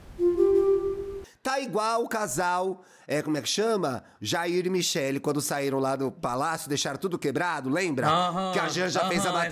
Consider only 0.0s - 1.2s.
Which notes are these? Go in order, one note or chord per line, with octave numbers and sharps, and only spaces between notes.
F4
G4
G4